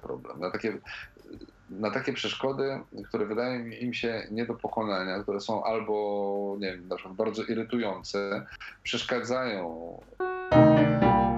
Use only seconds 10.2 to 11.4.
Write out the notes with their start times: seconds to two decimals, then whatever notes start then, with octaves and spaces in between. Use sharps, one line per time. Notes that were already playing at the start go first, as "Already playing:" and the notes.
Already playing: F#4
10.51 D2 C3 D#3 D#4
10.77 D4
11.02 C2 A#2 G3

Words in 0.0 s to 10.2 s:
problemy, na takie, na takie przeszkody, które wydają im się nie do pokonania, które są albo nie wiem, bardzo irytujące, przeszkadzają